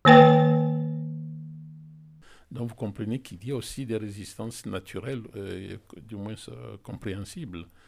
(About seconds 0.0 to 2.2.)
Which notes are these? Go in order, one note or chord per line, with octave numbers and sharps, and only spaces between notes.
D#3 A#3 B4 G5